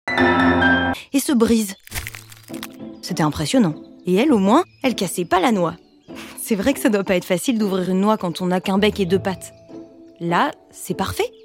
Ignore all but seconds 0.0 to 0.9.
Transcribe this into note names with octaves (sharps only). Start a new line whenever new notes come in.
B6
F2 A6
A6
F2
G6